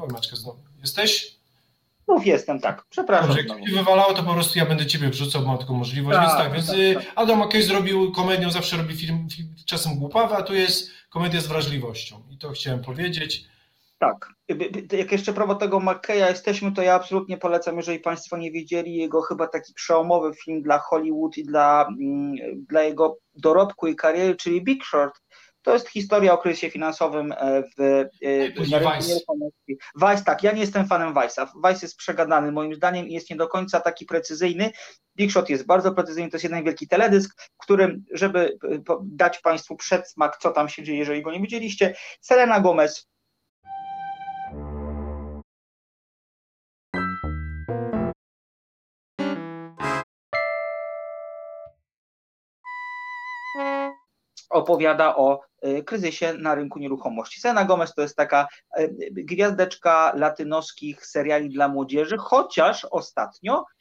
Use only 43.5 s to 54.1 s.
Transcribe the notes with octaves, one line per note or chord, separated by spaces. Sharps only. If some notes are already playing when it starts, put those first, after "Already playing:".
G5
D2
F#2 E6 G6 B6
D#2
A#2 A#3 B3 F4
F1 A#1 A3 E5
G3 C#4 D4
E3
D2 C#3 E4 G#4 C5
D5 E5 C7
B5
C#4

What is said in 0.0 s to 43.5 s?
Oj Maczka, znowu jesteś? Mów jestem, tak. Przepraszam. Dobrze, jak mnie wywalało, to po prostu ja będę ciebie wrzucał, bo mam taką możliwość. Tak, więc tak, więc tak, y, tak. Adam McKay zrobił komedię, zawsze robi film, film czasem głupawy, a tu jest komedia z wrażliwością. I to chciałem powiedzieć. Tak. Jak jeszcze propos tego McKeya jesteśmy, to ja absolutnie polecam, jeżeli Państwo nie wiedzieli, jego chyba taki przełomowy film dla Hollywood i dla, mm, dla jego dorobku i kariery, czyli Big Short to jest historia o kryzysie finansowym e, w, e, w nieruchomości. Vice, tak, ja nie jestem fanem Vice'a. Vice jest przegadany moim zdaniem i jest nie do końca taki precyzyjny. Big Shot jest bardzo precyzyjny, to jest jeden wielki teledysk, w którym, żeby e, dać Państwu przedsmak, co tam się dzieje, jeżeli go nie widzieliście, Selena Gomez